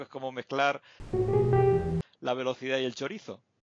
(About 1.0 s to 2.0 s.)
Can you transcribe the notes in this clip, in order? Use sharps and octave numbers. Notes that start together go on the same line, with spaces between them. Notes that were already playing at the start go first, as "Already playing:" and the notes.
A2 F#4
G4
B2 G#4
E2 G4
E2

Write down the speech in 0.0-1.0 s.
que es como mezclar